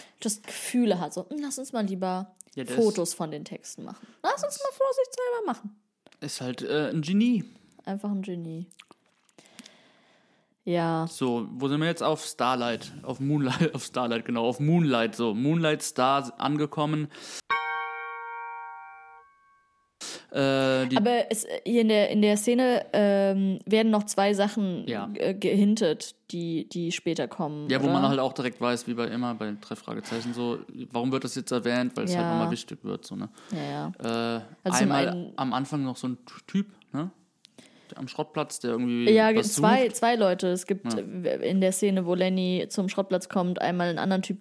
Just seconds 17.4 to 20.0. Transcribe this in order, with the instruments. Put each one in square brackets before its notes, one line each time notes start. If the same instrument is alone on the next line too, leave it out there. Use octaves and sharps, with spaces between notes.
[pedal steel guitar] A#4 G5 [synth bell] C#6 G6 C#7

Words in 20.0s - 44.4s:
Äh, aber es, hier in der, in der Szene ähm, werden noch zwei Sachen Ja. äh, gehintet, die, die später kommen. Ja, wo oder? man halt auch direkt weiß, wie bei immer bei den drei Fragezeichen, so, warum wird das jetzt erwähnt, weil es Ja. halt nochmal wichtig wird, so, ne? Ja, ja. Äh, Also einmal am Anfang noch so ein Typ, ne? Am Schrottplatz, der irgendwie. Ja, was zwei, sucht. zwei Leute. Es gibt äh, in der Szene, wo Lenny zum Schrottplatz kommt, einmal einen anderen Typ,